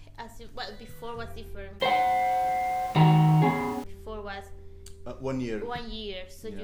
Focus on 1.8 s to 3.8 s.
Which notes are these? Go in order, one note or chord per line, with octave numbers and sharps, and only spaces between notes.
C5 F#5
D#3 F#4 F#5 A#5
B3 C#4 G#4